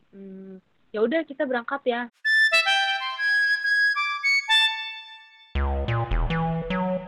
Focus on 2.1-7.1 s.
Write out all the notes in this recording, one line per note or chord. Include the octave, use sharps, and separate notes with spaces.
A6
E5
G5
C6
G#6
G#6
D6
C#7
A5
C#2
A#2
E1
E3
F#3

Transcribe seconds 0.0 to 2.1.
hmm, ya udah kita berangkat ya